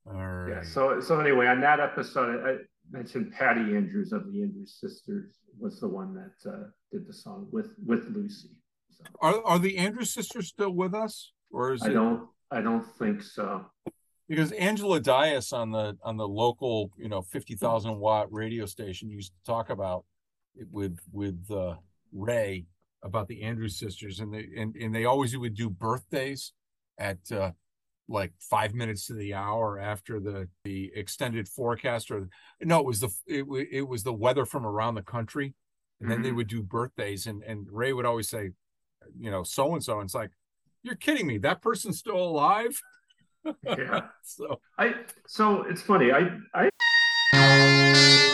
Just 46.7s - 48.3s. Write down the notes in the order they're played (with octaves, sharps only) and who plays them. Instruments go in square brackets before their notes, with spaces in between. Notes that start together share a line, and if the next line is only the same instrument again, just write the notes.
[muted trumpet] A#5
[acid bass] C#3 [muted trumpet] F4
[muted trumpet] D4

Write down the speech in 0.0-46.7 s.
right. Yeah. So so anyway, on that episode, I mentioned Patty Andrews of the Andrews Sisters was the one that uh, did the song with with Lucy. So Are are the Andrews sisters still with us, or is I it don't I don't think so. because Angela Dias on the on the local you know fifty thousand watt radio station used to talk about it with with uh, Ray about the Andrews sisters, and they and and they always would do birthdays at uh, like five minutes to the hour after the the extended forecast or no it was the it, it was the weather from around the country and then they Mhm. would do birthdays and and ray would always say you know so and so and it's like you're kidding me that person's still alive Yeah. so I so it's funny. I I